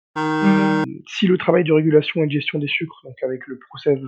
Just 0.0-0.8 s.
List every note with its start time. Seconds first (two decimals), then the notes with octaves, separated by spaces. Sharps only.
0.16 D#3
0.42 G3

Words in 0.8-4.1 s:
Si le travail de régulation et de gestion des sucres, donc avec le process de